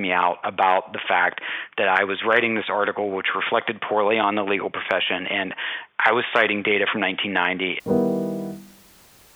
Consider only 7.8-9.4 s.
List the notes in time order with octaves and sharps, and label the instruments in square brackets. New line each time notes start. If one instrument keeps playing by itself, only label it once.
[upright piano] D#3 G3 B3 E4